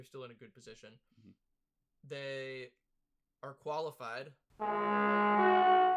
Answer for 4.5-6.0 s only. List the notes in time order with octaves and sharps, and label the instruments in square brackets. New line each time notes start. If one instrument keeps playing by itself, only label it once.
[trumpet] G#3
F#4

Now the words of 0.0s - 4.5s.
They're still in a good position. Mhm. They are qualified,